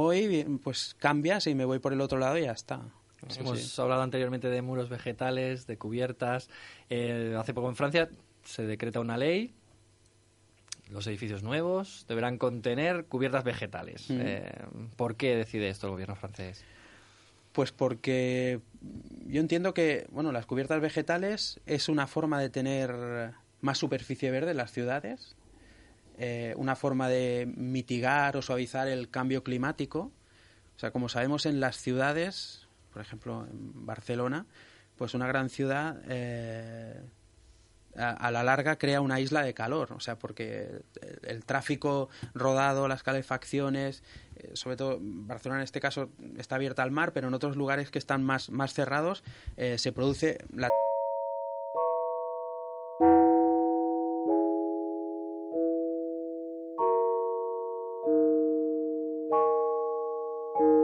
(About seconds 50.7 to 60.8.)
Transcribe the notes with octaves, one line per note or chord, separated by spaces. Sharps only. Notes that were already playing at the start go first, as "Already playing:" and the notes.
Already playing: C#5 E5 A#5
B4 E5 A#5 C#6
E4 B4 F#5 A#5
E4 G#4 C#5 E5 G#5
E4 B4 E5
F#4 A#4 E5 A#5 C#6
D#4 A#4 E5
A#4 D#5 G#5 C#6
D#4 A#4 C#5 G#5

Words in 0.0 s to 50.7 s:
voy pues cambias y me voy por el otro lado y ya está Hemos hablado anteriormente de muros vegetales, de cubiertas. Eh, hace poco en Francia se decreta una ley. Los edificios nuevos deberán contener cubiertas vegetales. Mm. Eh, ¿Por qué decide esto el gobierno francés? Pues porque yo entiendo que bueno, las cubiertas vegetales es una forma de tener más superficie verde en las ciudades, eh, una forma de mitigar o suavizar el cambio climático. O sea, como sabemos en las ciudades por ejemplo, en Barcelona, pues una gran ciudad eh, a, la larga crea una isla de calor, o sea, porque el, tráfico rodado, las calefacciones, eh, sobre todo Barcelona en este caso está abierta al mar, pero en otros lugares que están más, más cerrados eh, se produce, la